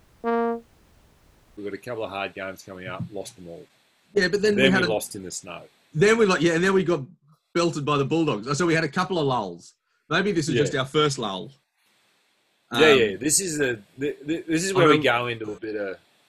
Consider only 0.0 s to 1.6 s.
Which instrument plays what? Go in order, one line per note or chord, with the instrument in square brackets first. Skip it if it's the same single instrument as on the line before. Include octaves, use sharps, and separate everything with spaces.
[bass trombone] A#3